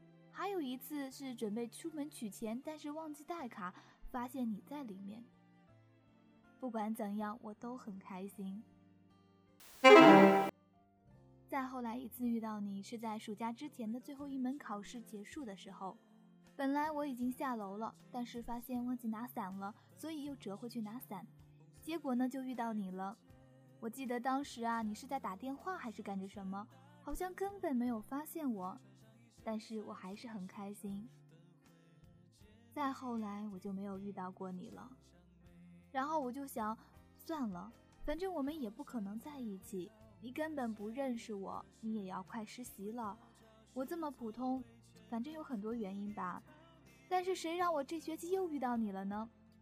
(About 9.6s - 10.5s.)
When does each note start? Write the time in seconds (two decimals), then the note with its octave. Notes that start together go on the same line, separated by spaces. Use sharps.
9.84 C4
9.90 G#4
9.95 E4
10.01 D#3
10.06 G3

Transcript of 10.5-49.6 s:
再后来一次遇到你是在暑假之前的最后一门考试结束的时候。本来我已经下楼了，但是发现忘记拿伞了，所以又折回去拿伞。结果呢，就遇到你了。我记得当时啊，你是在打电话还是干着什么？好像根本没有发现我，但是我还是很开心。再后来我就没有遇到过你了，然后我就想，算了，反正我们也不可能在一起。你根本不认识我，你也要快实习了，我这么普通。反正有很多原因吧，但是谁让我这学期又遇到你了呢？